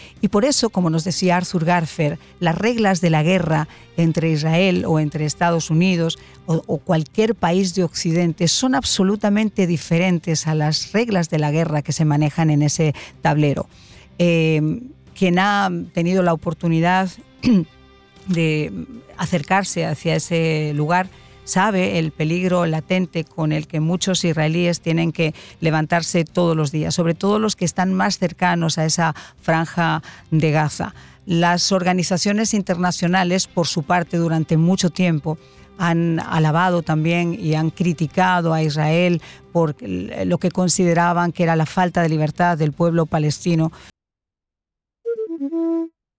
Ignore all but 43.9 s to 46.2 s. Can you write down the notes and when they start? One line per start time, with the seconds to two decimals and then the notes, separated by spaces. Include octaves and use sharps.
45.05 A#4
45.17 A4
45.28 E4
45.39 C#4
45.51 E4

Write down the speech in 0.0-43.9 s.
Y por eso, como nos decía Arthur Garfer, las reglas de la guerra entre Israel o entre Estados Unidos o, cualquier país de Occidente son absolutamente diferentes a las reglas de la guerra que se manejan en ese tablero. Eh, quien ha tenido la oportunidad de acercarse hacia ese lugar sabe el peligro latente con el que muchos israelíes tienen que levantarse todos los días, sobre todo los que están más cercanos a esa franja de Gaza. Las organizaciones internacionales, por su parte, durante mucho tiempo, han alabado también y han criticado a Israel por lo que consideraban que era la falta de libertad del pueblo palestino,